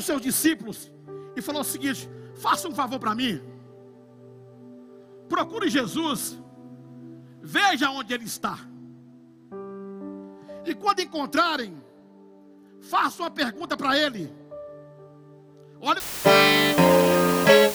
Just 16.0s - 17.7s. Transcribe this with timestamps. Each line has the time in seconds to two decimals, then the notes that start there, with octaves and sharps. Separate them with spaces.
16.25 D3 G3 A3
16.78 F2
17.47 G#3 C#5